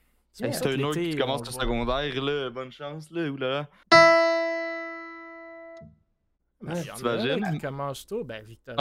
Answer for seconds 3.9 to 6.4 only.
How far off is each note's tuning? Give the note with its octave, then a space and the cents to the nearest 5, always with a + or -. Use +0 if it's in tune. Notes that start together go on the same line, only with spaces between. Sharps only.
E4 +10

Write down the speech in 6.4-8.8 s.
Ben, tu imagines? qui commence tôt. Ben, Victoria.